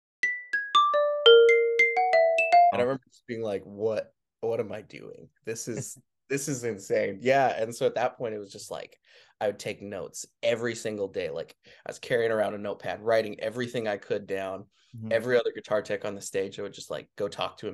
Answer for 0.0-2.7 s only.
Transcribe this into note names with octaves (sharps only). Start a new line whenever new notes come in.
B6
G#6
D6
D5
A#4
C7
C7
F#5
E5
E7
F5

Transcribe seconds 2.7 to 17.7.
And I remember just being like, what, what am I doing? This is, this is insane. Yeah. And so at that point, it was just like, I would take notes every single day. Like I was carrying around a notepad, writing everything I could down. Mhm. Every other guitar tech on the stage, I would just like go talk to him